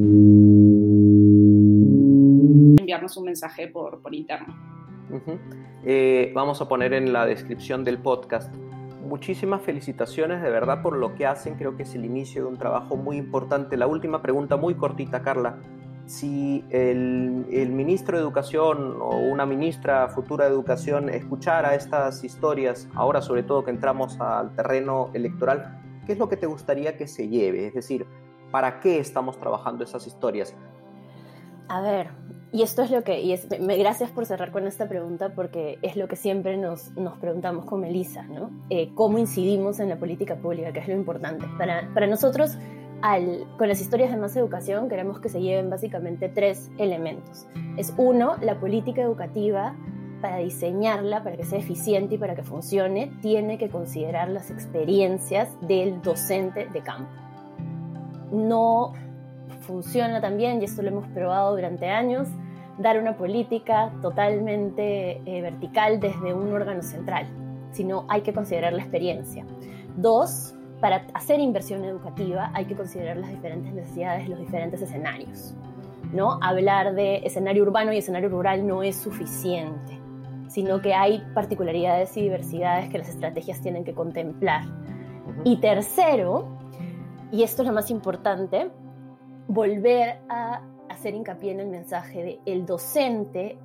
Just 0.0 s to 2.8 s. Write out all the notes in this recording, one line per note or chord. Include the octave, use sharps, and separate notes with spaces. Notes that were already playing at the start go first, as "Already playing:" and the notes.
Already playing: G#2
G#2
C#3
D3